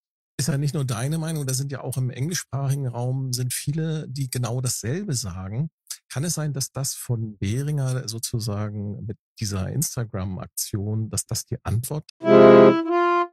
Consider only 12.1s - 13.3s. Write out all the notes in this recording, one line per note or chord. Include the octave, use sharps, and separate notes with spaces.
C3 F3 G#3 E4
E4
F4